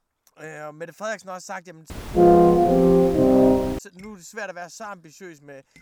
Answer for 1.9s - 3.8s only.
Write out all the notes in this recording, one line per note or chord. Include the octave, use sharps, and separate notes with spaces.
F3 G#3 B3 F4
F3 C4 G4
C3 G3 C4 D#4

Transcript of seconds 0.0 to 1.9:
Øh, og Mette Frederiksen har også sagt, at